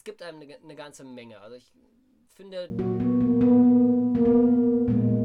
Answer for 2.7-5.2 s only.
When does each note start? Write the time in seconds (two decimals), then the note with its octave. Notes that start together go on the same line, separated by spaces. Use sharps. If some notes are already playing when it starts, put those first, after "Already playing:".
Already playing: A#2 F#3 A#3
2.79 F#4
3.00 B3
3.21 A#3
3.41 B3
4.15 A#3
4.25 B3
4.88 A#2 G#3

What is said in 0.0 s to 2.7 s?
gibt einem eine, eine ganze Menge. Also ich finde